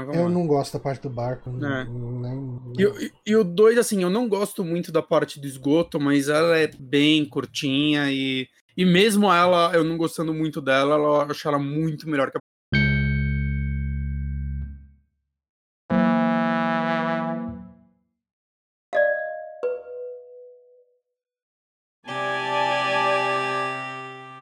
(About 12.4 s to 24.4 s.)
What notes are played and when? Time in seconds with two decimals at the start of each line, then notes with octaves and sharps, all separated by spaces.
12.72 C#2 G6 C#7
15.91 E3 F#3 A#3 C5
18.93 D5 D#5 F5
19.63 B4
22.08 C3 G4 D5 G#5 A5